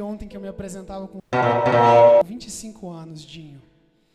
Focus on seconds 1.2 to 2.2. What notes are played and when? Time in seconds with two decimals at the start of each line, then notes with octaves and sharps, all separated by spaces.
1.33 B2
1.43 A#2
1.66 B2
1.72 A#2